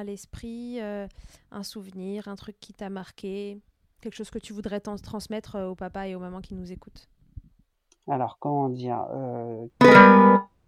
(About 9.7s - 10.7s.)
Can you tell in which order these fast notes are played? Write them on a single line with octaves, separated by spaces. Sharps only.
B3 B4 G#3 A#4 G3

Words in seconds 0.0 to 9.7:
l'esprit euh, Un souvenir, un truc qui t'a marqué Quelque chose que tu voudrais transmettre euh, au papa et aux mamans qui nous écoutent? Alors, comment dire euh,